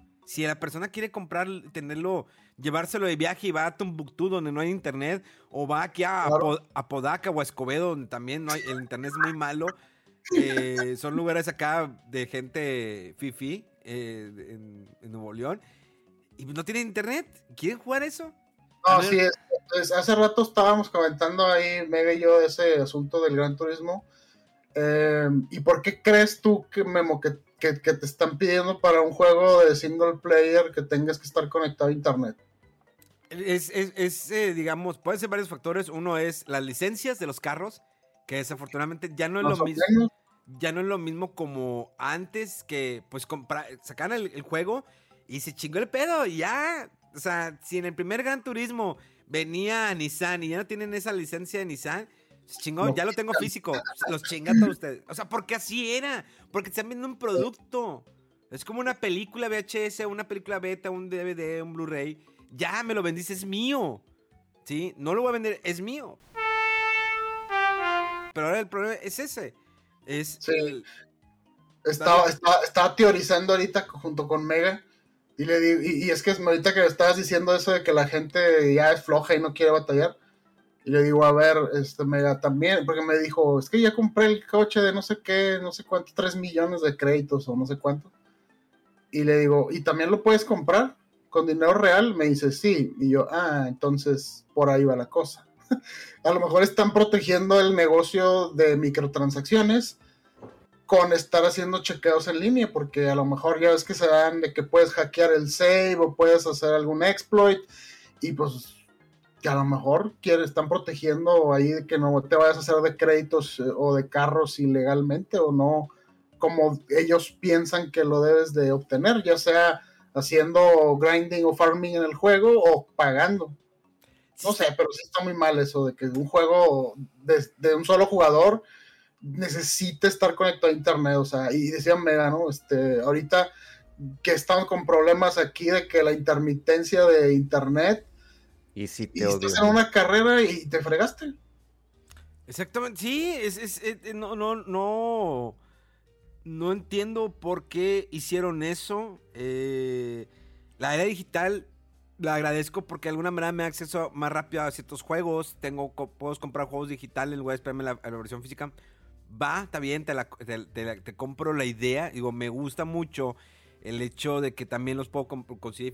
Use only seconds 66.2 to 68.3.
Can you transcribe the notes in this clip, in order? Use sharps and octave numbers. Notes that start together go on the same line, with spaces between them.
A4
G4
F4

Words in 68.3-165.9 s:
Pero ahora el problema es ese. Es sí. Estaba, estaba, teorizando ahorita junto con Mega. Y, le digo, y, y, es que ahorita que estabas diciendo eso de que la gente ya es floja y no quiere batallar. Y le digo, a ver, este, Mega, también, porque me dijo, es que ya compré el coche de no sé qué, no sé cuánto, 3 millones de créditos o no sé cuánto. Y le digo, ¿y también lo puedes comprar con dinero real? Me dice, sí. Y yo, ah, entonces por ahí va la cosa. a lo mejor están protegiendo el negocio de microtransacciones con estar haciendo chequeos en línea, porque a lo mejor ya ves que se dan de que puedes hackear el save o puedes hacer algún exploit y pues que a lo mejor quiere, están protegiendo ahí de que no te vayas a hacer de créditos eh, o de carros ilegalmente o no como ellos piensan que lo debes de obtener, ya sea haciendo grinding o farming en el juego o pagando. No sé, pero sí está muy mal eso de que un juego de, un solo jugador necesite estar conectado a internet, o sea, y decían Mega, ¿no? Este, ahorita que están con problemas aquí de que la intermitencia de internet y si te y estás en una carrera y te fregaste. Exactamente, sí, es, eh, no, no, no, no entiendo por qué hicieron eso. Eh, la era digital la agradezco porque de alguna manera me da acceso más rápido a ciertos juegos. Tengo, puedo comprar juegos digitales en lugar de esperarme la, la versión física. Va, está bien, te, te, compro la idea. Digo, me gusta mucho el hecho de que también los puedo conseguir